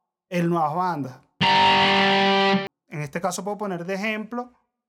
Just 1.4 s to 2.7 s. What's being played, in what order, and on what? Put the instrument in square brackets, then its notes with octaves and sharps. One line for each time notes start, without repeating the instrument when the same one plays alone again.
[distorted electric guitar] G3 A#5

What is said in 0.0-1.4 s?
el Nuevas Bandas.